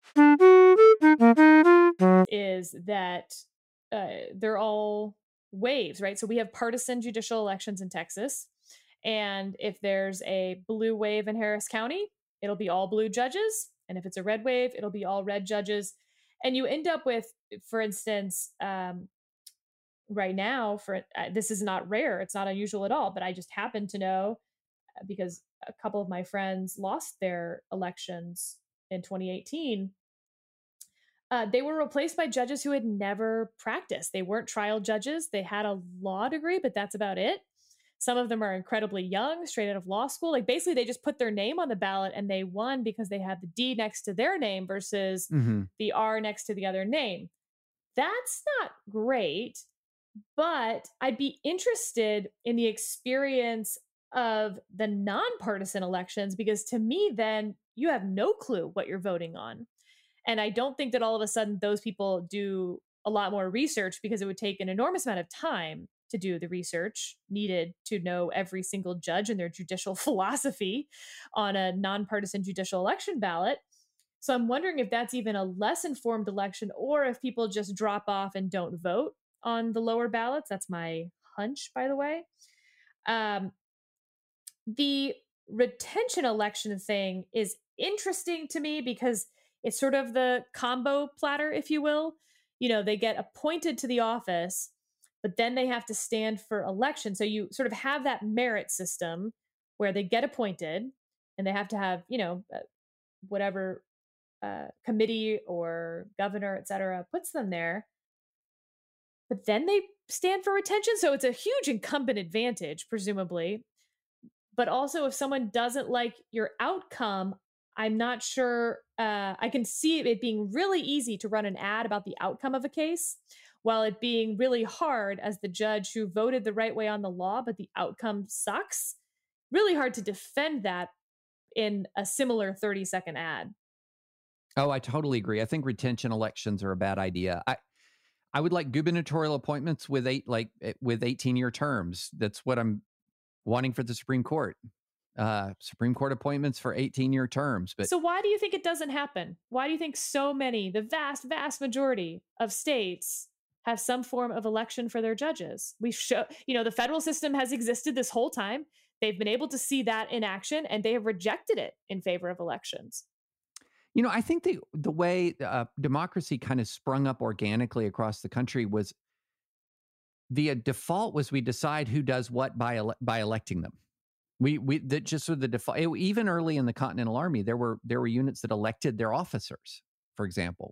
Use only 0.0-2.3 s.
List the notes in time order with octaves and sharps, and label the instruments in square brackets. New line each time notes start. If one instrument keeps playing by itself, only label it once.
[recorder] D4
F#4
A4
D#4
A#3
D#4
F4
F#3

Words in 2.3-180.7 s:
is that uh, they're all waves, right? So we have partisan judicial elections in Texas. And if there's a blue wave in Harris County, it'll be all blue judges. And if it's a red wave, it'll be all red judges. And you end up with, for instance, um, right now, for uh, this is not rare, it's not unusual at all, but I just happen to know uh, because a couple of my friends lost their elections in 2018 uh, they were replaced by judges who had never practiced. They weren't trial judges. They had a law degree, but that's about it. Some of them are incredibly young, straight out of law school. Like basically, they just put their name on the ballot and they won because they had the D next to their name versus mm-hmm. the R next to the other name. That's not great, but I'd be interested in the experience of the nonpartisan elections because to me, then you have no clue what you're voting on. And I don't think that all of a sudden those people do a lot more research because it would take an enormous amount of time to do the research needed to know every single judge and their judicial philosophy on a nonpartisan judicial election ballot. So I'm wondering if that's even a less informed election or if people just drop off and don't vote on the lower ballots. That's my hunch, by the way. Um, the retention election thing is interesting to me because it's sort of the combo platter, if you will. You know, they get appointed to the office, but then they have to stand for election. So you sort of have that merit system where they get appointed and they have to have, you know, uh, whatever uh, committee or governor, et cetera, puts them there. But then they stand for retention. So it's a huge incumbent advantage, presumably. But also, if someone doesn't like your outcome, I'm not sure. Uh, I can see it being really easy to run an ad about the outcome of a case, while it being really hard as the judge who voted the right way on the law, but the outcome sucks. Really hard to defend that in a similar 30 second ad. Oh, I totally agree. I think retention elections are a bad idea. I I would like gubernatorial appointments with eight like eh, with 18 year terms. That's what I'm wanting for the Supreme Court uh, Supreme Court appointments for 18 year terms. But so why do you think it doesn't happen? Why do you think so many, the vast, vast majority of states have some form of election for their judges? We show, you know, the federal system has existed this whole time. They've been able to see that in action and they have rejected it in favor of elections. You know, I think the the way uh, democracy kind of sprung up organically across the country was the uh, default was we decide who does what by ele- by electing them. We we that just with the default even early in the Continental Army there were there were units that elected their officers, for example,